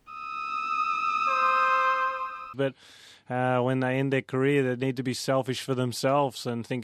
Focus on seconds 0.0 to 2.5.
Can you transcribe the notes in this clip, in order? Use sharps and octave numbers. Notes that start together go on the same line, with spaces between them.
D#6 E6
C5